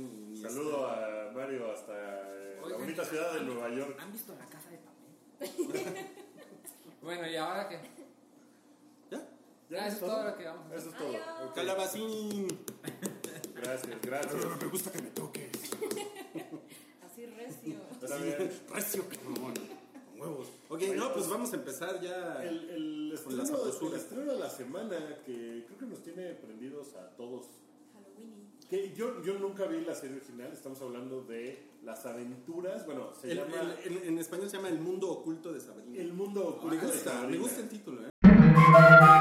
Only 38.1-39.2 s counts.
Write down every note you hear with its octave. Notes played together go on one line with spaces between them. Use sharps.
F#3 G#3 A3
D#3 E3
C6 C#6
E5 F6
G5 D#6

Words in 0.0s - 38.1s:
ni Saludo a Mario hasta eh, la bonita ciudad de ¿han- Nueva York. ¿Han visto la casa de papel? bueno, ¿y ahora qué? ¿Ya? Ah, eso es todo lo que vamos a hacer. Eso es todo. Calabacín. Gracias, gracias. Me gusta que me toques. Así recio. Bien. Recio, cabrón. Con huevos. Ok, no, pues vamos a empezar ya. El, el, Con estreno, sabrosura. el estreno de la semana que creo que nos tiene prendidos a todos. Halloween. Que yo, yo nunca vi la serie original, estamos hablando de las aventuras, bueno, se El- llama el- en, en español se llama El Mundo Oculto de Sabrina. El Mundo Oculto me de gusta, Sabrina. me gusta el título, ¿eh?